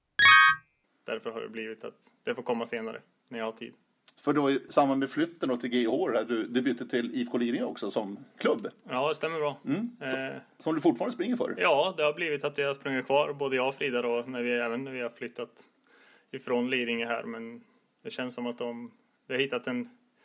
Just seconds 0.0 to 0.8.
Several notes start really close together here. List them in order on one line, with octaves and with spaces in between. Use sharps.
G#6 A#6 C#6 D#6 G6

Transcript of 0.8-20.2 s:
därför har det blivit att det får komma senare när jag har tid. För då i samband med flytten då till GH, där du, du bytte till IFK Lidingö också som klubb? Ja, det stämmer bra. Mm. Eh, som du fortfarande springer för? Ja, det har blivit att jag sprungit kvar, både jag och Frida då, när vi, även när vi har flyttat ifrån Lidingö här. Men det känns som att de, vi har hittat en